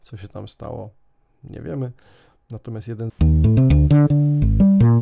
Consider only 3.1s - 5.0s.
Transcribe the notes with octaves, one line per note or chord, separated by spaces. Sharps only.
D#2
A2
C3
D2
D3
D3
G#1
G3
A#2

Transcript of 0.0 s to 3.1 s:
co się tam stało, nie wiemy. Natomiast jeden